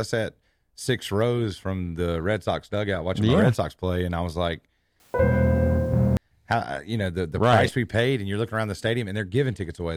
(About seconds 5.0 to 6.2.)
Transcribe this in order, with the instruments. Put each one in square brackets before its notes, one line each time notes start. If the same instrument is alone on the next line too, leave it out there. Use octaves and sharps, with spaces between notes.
[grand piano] B4
[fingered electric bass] E2 B2 G3 [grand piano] C5
[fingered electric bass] E2 B2 G3